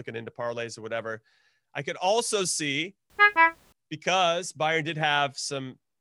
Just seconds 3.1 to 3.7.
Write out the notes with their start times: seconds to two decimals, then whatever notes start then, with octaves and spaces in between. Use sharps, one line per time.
3.20 G#4
3.37 E4